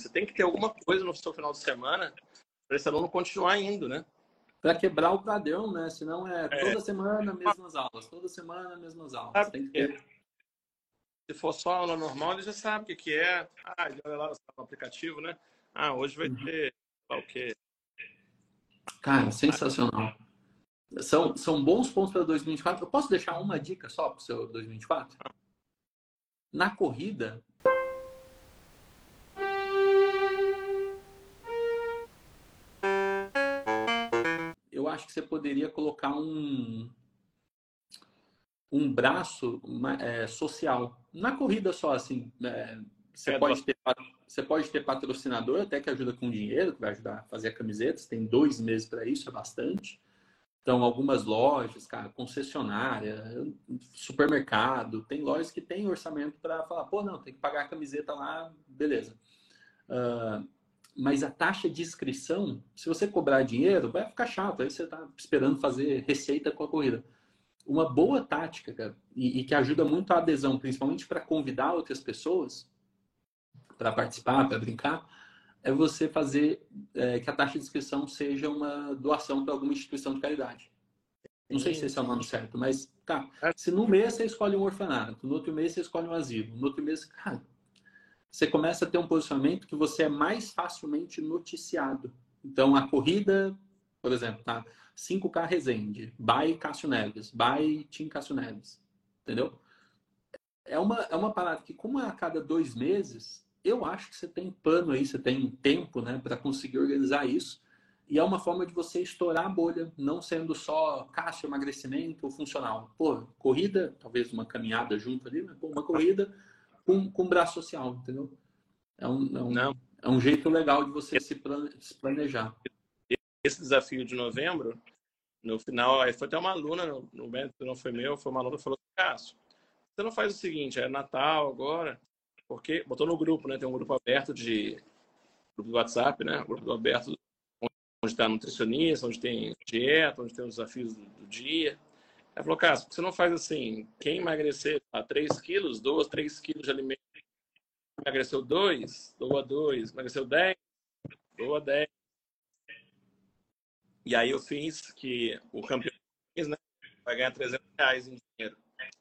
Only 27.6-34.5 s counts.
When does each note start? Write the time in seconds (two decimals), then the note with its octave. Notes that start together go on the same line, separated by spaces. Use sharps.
27.66 C5
29.39 G4
31.46 A#4
32.83 G3
33.35 C#4
33.67 A2
33.87 A#3
34.12 A#2
34.24 E3
34.38 E3